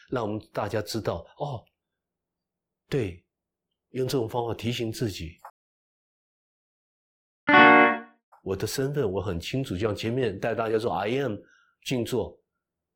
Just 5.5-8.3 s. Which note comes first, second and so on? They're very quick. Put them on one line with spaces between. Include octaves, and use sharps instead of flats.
D4 F#4 A#3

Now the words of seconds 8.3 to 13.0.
我的身份我很清楚，就像前面带大家说，I am 静坐，